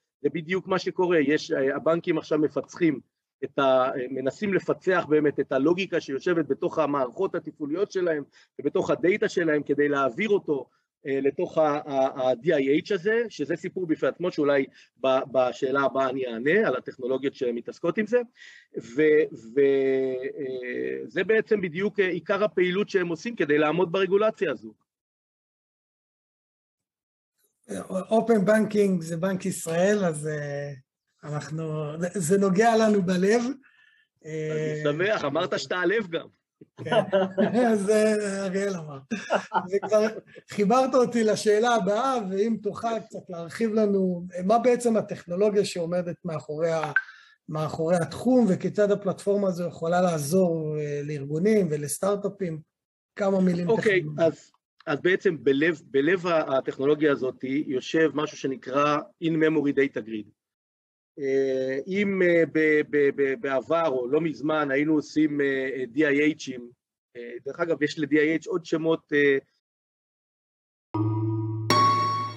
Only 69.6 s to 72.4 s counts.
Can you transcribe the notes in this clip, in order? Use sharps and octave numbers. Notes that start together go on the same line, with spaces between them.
A2 D#4 E4
C#6